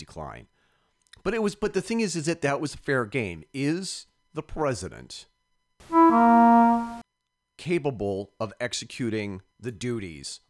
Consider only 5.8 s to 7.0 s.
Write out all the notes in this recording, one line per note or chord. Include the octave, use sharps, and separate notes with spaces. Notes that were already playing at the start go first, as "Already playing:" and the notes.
E4
A#3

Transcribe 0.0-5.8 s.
decline. But it was. But the thing is, is that that was a fair game. Is the president